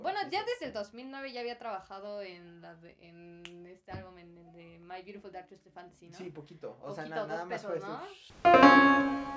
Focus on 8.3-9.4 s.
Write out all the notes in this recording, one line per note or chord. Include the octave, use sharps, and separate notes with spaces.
F4
C4
C#4